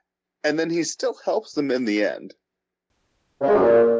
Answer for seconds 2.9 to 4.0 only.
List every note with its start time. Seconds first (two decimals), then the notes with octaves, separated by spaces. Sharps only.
3.41 C#3
3.48 G#3
3.55 F#2
3.61 A#2